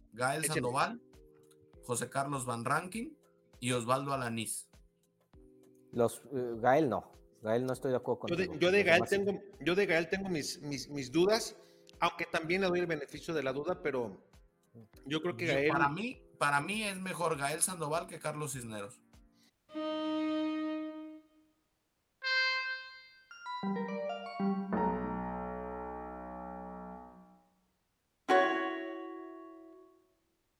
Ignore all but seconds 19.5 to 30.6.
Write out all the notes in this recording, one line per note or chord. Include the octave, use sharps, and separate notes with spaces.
D#4
C5
F6
B5
G3
A#4
D5
F5
C#6
G3
B1 A#5
E4 F#4 C#5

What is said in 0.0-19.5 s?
Gael Sandoval, José Carlos Van Rankin y Osvaldo Alanís. Los, eh, Gael no. Gael no estoy de acuerdo con yo de, yo de Gael tengo, yo de Gael tengo mis, mis, mis dudas aunque también le doy el beneficio de la duda, pero yo creo que Gael. Para mí, para mí es mejor Gael Sandoval que Carlos Cisneros.